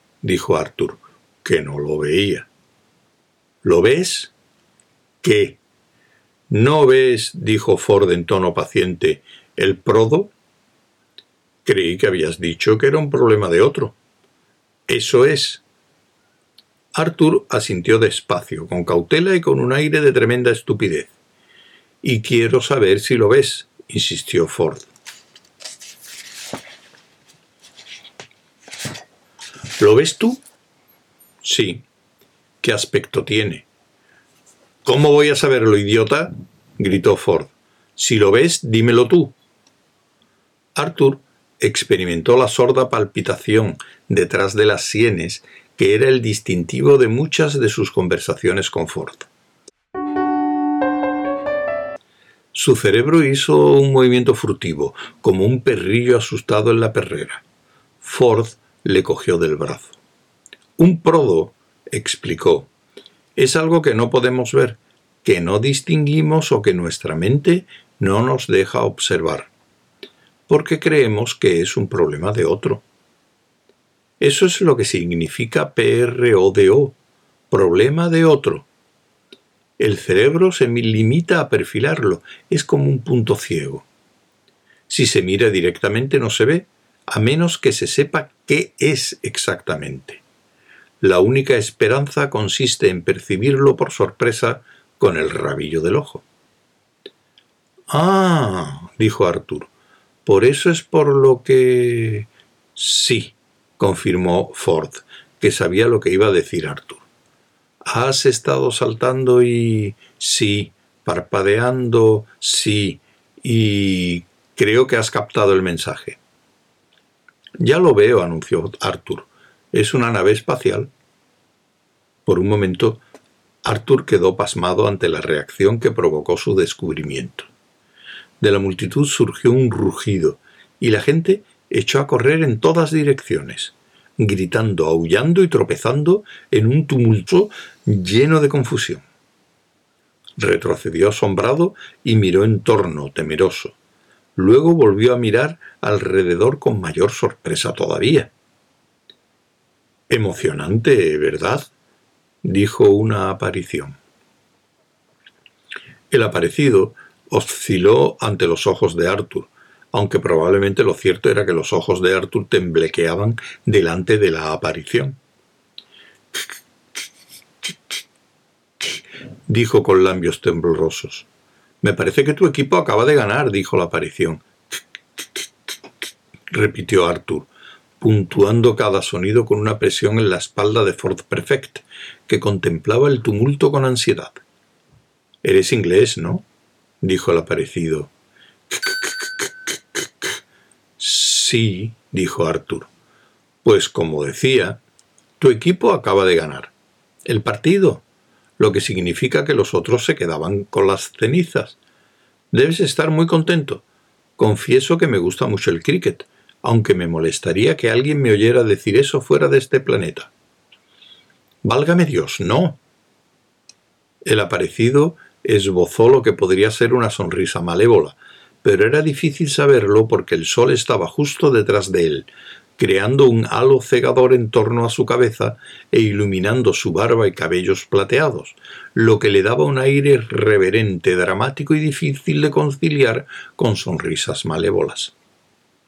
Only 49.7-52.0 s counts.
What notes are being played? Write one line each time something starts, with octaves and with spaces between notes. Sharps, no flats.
D4 F#4
F#4
C5
C5
C#5
D5
E5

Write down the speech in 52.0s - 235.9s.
Su cerebro hizo un movimiento furtivo, como un perrillo asustado en la perrera. Ford le cogió del brazo. Un prodo, explicó, es algo que no podemos ver, que no distinguimos o que nuestra mente no nos deja observar, porque creemos que es un problema de otro. Eso es lo que significa PRODO, problema de otro. El cerebro se limita a perfilarlo, es como un punto ciego. Si se mira directamente no se ve, a menos que se sepa qué es exactamente. La única esperanza consiste en percibirlo por sorpresa con el rabillo del ojo. Ah, dijo Arthur, por eso es por lo que... Sí, confirmó Ford, que sabía lo que iba a decir Arthur. ¿Has estado saltando y... sí, parpadeando, sí, y creo que has captado el mensaje. Ya lo veo, anunció Arthur. Es una nave espacial. Por un momento, Arthur quedó pasmado ante la reacción que provocó su descubrimiento. De la multitud surgió un rugido, y la gente echó a correr en todas direcciones, gritando, aullando y tropezando en un tumulto lleno de confusión. Retrocedió asombrado y miró en torno, temeroso. Luego volvió a mirar alrededor con mayor sorpresa todavía. Emocionante, ¿verdad? dijo una aparición. El aparecido osciló ante los ojos de Arthur, aunque probablemente lo cierto era que los ojos de Arthur temblequeaban delante de la aparición. dijo con labios temblorosos. Me parece que tu equipo acaba de ganar, dijo la aparición. repitió Arthur, puntuando cada sonido con una presión en la espalda de Ford Perfect, que contemplaba el tumulto con ansiedad. Eres inglés, ¿no? dijo el aparecido. Sí, dijo Arthur. Pues como decía, tu equipo acaba de ganar. El partido, lo que significa que los otros se quedaban con las cenizas. Debes estar muy contento. Confieso que me gusta mucho el cricket, aunque me molestaría que alguien me oyera decir eso fuera de este planeta. Válgame Dios, no. El aparecido esbozó lo que podría ser una sonrisa malévola, pero era difícil saberlo porque el sol estaba justo detrás de él, creando un halo cegador en torno a su cabeza e iluminando su barba y cabellos plateados, lo que le daba un aire reverente, dramático y difícil de conciliar con sonrisas malévolas.